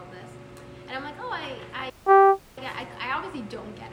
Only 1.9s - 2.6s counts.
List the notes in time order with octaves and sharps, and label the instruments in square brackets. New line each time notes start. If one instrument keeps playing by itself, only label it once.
[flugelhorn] G4